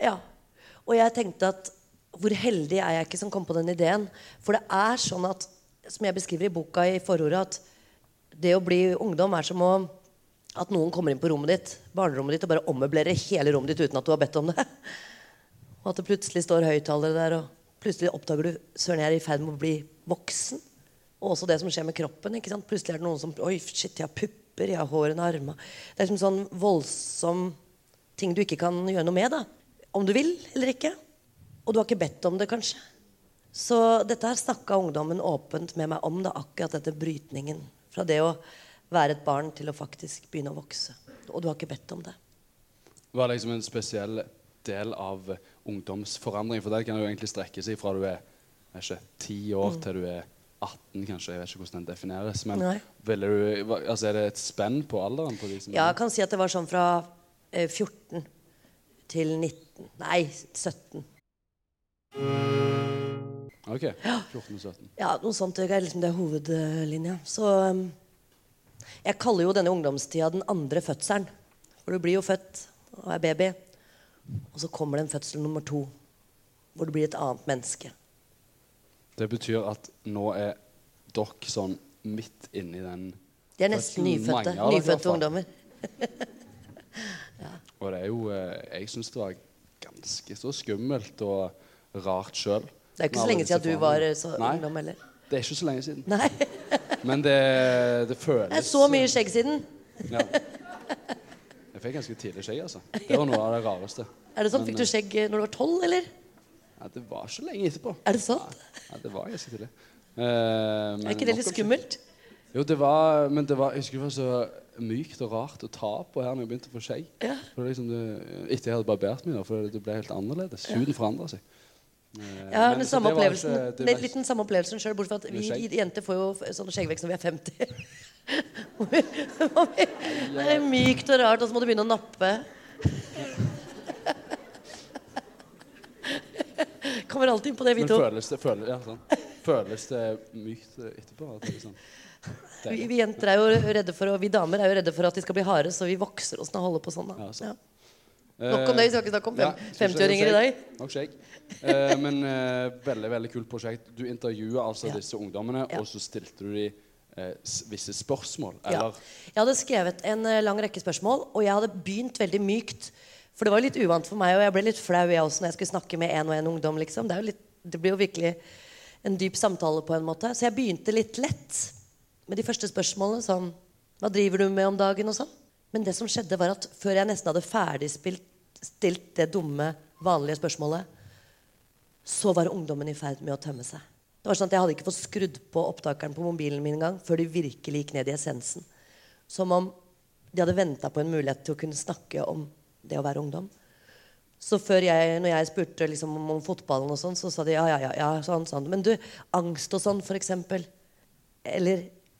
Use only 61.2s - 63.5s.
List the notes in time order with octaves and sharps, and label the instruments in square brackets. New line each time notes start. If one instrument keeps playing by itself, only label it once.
[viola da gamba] A#2 C#3 G#4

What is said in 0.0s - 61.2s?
Ja. Og jeg tenkte at hvor heldig er jeg ikke som kom på den ideen? For det er sånn at, som jeg beskriver i boka i forordet, at det å bli ungdom er som å at noen kommer inn på rommet ditt, barnerommet ditt og bare ommøblerer hele rommet ditt uten at du har bedt om det. Og at det plutselig står høyttalere der, og plutselig oppdager du søren, jeg er i ferd med å bli voksen. Og også det som skjer med kroppen. ikke sant? Plutselig er det noen som Oi, shit, jeg har pupper, jeg har hår under armene. Det er liksom sånn voldsom ting du ikke kan gjøre noe med. da Om du vil eller ikke. Og du har ikke bedt om det, kanskje. Så dette her snakka ungdommen åpent med meg om. da Akkurat dette brytningen. Fra det å være et barn til å faktisk begynne å vokse. Og du har ikke bedt om det. Var det liksom en spesiell del av ungdomsforandring? For der kan det jo egentlig strekke seg fra du er ikke, 10 år Mm. til du er 18, kanskje. Jeg vet ikke hvordan den defineres. Men du, altså, er det et spenn på alderen? på Ja, jeg kan si at det var sånn fra eh, 14 til 19 Nei, 17.